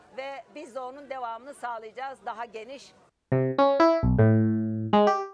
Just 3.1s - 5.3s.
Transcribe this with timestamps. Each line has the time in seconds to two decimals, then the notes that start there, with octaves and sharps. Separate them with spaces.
3.32 C3
3.58 C#4
3.80 E4
4.03 B1
4.19 A2
4.93 G#3
5.07 G4